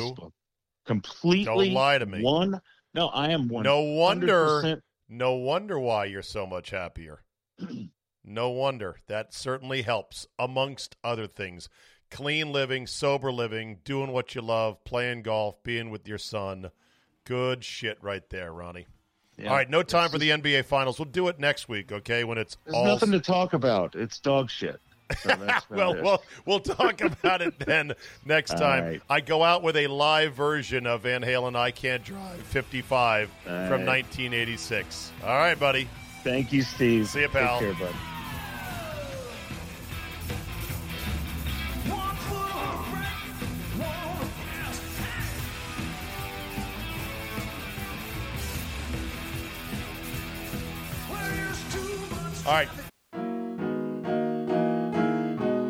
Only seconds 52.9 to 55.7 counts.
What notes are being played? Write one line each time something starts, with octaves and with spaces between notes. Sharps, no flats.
F#3 A#3 E4
D#3 G#3 B3 F#4
D#3 A#3 D#4 F#4
E3 A#3 D#4 F#4
D#3 A#3 E4 G#4
B2 G#3 D#4 F#4